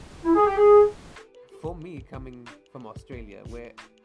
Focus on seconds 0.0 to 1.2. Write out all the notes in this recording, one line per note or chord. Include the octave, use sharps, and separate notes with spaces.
E4
G#4
G4
G#4